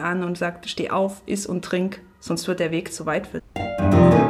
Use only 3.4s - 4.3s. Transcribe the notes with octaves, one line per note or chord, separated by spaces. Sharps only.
F5
E2 G2
F2 C3 D#3 F3
B2 D#3 E3 A3 B3 C#4